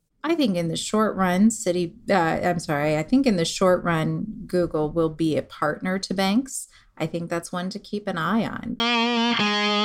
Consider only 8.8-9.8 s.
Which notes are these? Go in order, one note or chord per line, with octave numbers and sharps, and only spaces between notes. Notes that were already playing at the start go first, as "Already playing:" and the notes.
Already playing: A#3
G#3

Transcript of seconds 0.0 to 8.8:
I think in the short run, Citi, uh, I'm sorry, I think in the short run, Google will be a partner to banks. I think that's one to keep an eye on.